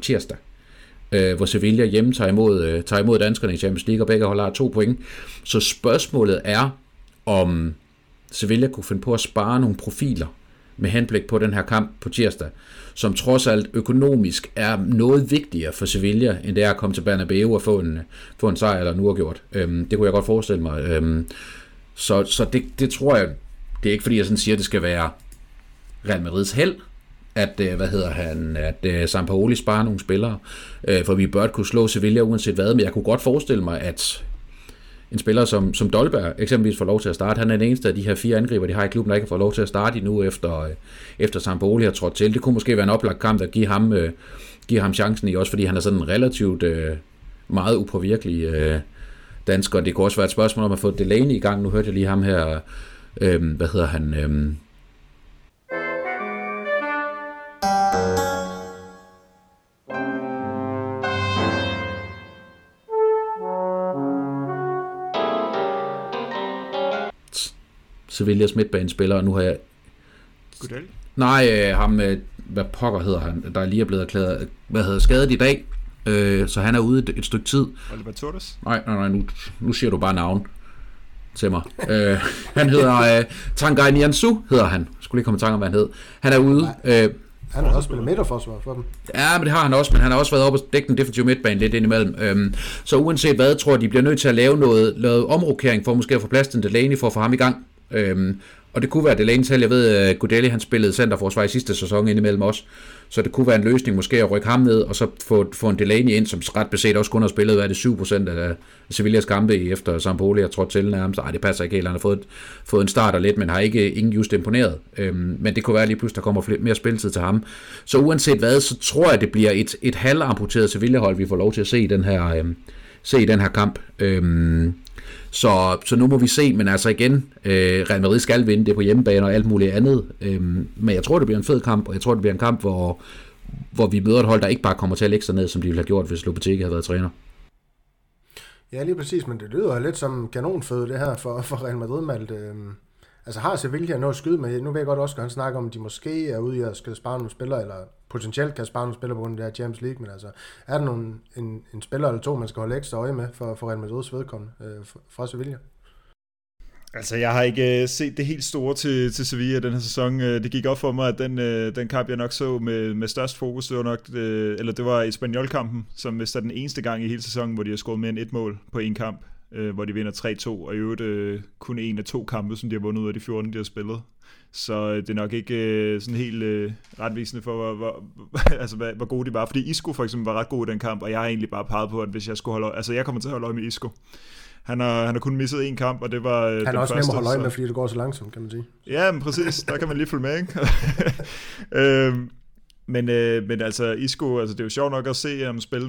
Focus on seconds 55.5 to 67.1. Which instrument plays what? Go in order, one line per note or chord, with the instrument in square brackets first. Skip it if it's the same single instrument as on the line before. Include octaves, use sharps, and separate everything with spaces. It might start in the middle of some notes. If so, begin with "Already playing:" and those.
[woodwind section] E2 E3 A4 C5
B3 F#4 G4 F#5
G#3 D6
D5
D4
[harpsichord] G3
F#2
C#4
[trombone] C3 [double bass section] A3 C#4 [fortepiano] C5 G5
[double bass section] G#2 A3 C4
[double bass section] E2 G2 B2 [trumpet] C5 [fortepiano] F#5
[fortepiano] F2 A2 F#3
[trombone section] A4
F#3
C#3
F#4
[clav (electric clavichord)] G3 A3 A#3 C4 E4 G#4
C#3 G3 G4 A#4
A#3 B3 C5
G3 C4 A#5
G3 C#4
G#3 F5 F#5